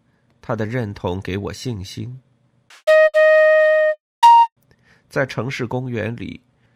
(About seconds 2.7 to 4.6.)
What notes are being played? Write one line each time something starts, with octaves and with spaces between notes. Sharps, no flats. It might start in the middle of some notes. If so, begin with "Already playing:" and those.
D#5
D#5
A#5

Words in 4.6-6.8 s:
在城市公园里。